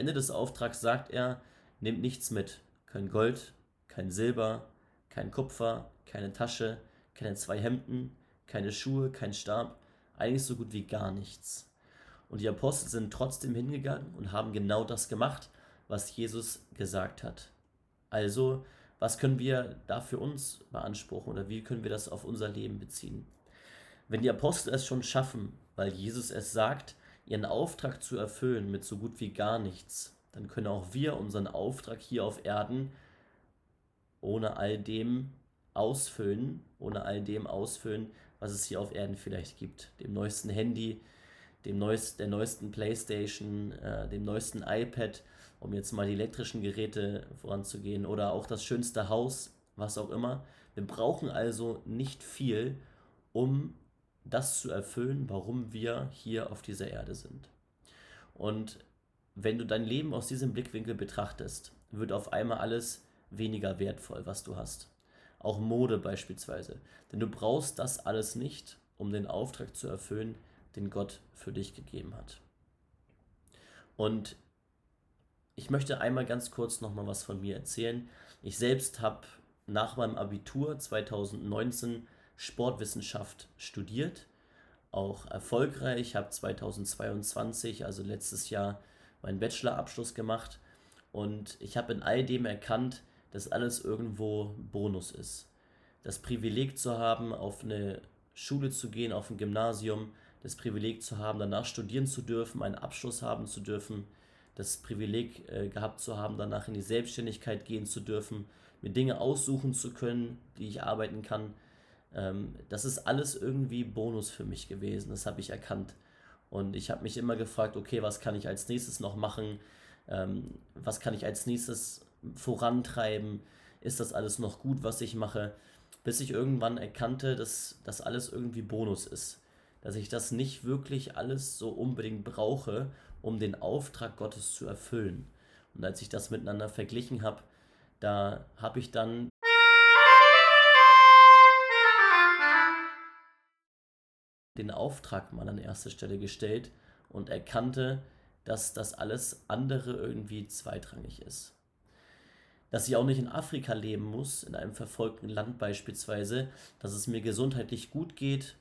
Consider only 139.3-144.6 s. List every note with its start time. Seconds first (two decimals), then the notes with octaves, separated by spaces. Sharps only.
139.44 A#4
139.96 D5
140.06 C5
140.20 D5
140.33 E5
140.48 D5
140.61 D5
140.74 C5
141.70 A#4
141.84 A4
141.98 G4
142.11 F4
142.40 D4
142.52 E4